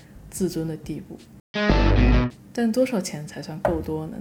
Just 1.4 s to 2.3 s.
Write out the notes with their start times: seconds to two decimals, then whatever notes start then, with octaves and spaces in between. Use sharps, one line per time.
1.55 G#3
1.69 G1 E3 D4
1.97 G#1 B2
2.13 B2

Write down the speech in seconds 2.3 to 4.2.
但多少钱才算够多呢？